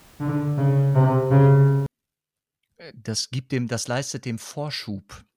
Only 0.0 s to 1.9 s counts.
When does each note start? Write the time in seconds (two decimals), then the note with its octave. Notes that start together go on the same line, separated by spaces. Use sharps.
0.20 D3
0.58 C#3
0.95 C3
1.31 C#3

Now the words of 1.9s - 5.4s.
das gibt dem, das leistet dem Vorschub.